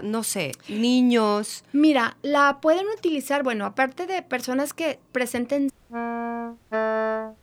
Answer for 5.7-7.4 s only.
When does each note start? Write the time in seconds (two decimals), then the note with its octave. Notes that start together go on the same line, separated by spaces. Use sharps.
5.92 A#3
6.72 A3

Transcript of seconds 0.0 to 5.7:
no sé, niños. Mira, la pueden utilizar, bueno, aparte de personas que presenten